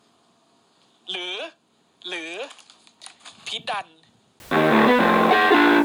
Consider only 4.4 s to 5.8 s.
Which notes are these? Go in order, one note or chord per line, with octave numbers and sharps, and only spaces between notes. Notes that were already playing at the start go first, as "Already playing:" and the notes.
D#2 D#3
D2 A2
B3
A2 F3
G#4 F#5
D4 F4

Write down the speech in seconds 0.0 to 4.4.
หรือหรือพีทดัน